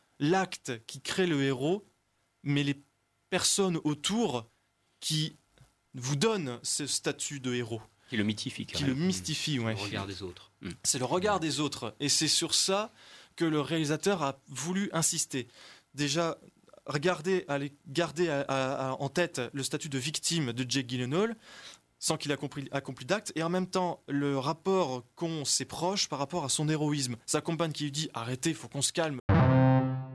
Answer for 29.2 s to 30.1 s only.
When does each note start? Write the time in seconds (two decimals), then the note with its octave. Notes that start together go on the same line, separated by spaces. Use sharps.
29.29 G2
29.34 E3
29.39 C3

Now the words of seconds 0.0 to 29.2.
l'acte qui crée le héros, mais les personnes autour qui vous donnent ce statut de héros. Qui le mythifie. Qui le mystifie, ouais. Le regard des autres. C'est le regard des autres. Et c'est sur ça que le réalisateur a voulu insister. Déjà, regardez, allez, garder à- à- à- en tête le statut de victime de Jake Gyllenhaal, sans qu'il ait accompli, accompli d'acte, et en même temps le rapport qu'ont ses proches par rapport à son héroïsme. Sa compagne qui lui dit arrêtez, faut qu'on se calme.